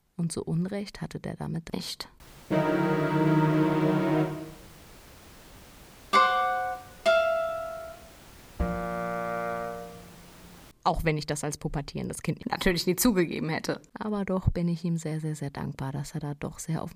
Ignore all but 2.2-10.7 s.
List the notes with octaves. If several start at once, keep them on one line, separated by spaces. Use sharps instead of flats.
D3 D#3 F#3 D#4 E4 A#4
C5 F#5 D6
E5 F5
A#2 F3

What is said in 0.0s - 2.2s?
Und so Unrecht hatte der damit nicht.